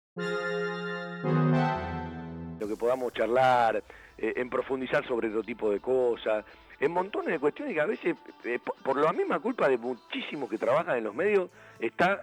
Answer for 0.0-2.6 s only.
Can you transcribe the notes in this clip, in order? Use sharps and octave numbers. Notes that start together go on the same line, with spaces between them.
F3 G#4 C5 F6 A6 A#6
D#3 F#3 B3 F#4 G#4 C5
A4 C5 E5 F#5 G5 A5
E2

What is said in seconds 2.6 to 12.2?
lo que podamos charlar, eh, en profundizar sobre otro tipo de cosas, en montones de cuestiones que a veces, eh, por, la misma culpa de muchísimos que trabajan en los medios, está